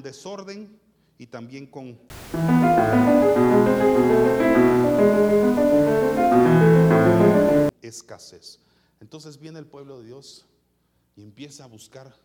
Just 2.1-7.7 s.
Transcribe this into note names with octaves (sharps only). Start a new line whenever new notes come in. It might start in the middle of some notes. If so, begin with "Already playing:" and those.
E3
B3
F4
A2
B3
D4
G#4
B2
G#3
C4
G#4
B2
A3
C4
E4
B2
B3
D4
G#3
G#3
G#3
B3
D4
D3
A3
C4
F4
B2
E3
A3
C4
A2
F3
G#3
D4
D3